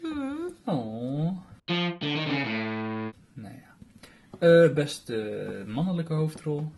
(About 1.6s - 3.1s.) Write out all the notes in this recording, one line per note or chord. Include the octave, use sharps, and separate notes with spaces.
F3
D3
D#3
D3
C#3
A2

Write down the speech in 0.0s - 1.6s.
Oh,